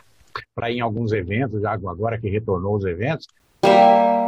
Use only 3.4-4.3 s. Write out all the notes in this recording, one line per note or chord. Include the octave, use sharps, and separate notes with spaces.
G3 A#3 E5